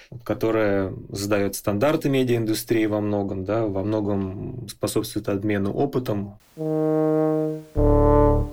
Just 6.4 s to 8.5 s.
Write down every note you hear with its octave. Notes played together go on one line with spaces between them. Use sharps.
D#3
D1 D3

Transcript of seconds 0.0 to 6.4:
которое задает стандарты медиаиндустрии во многом, да, во многом способствует обмену опытом.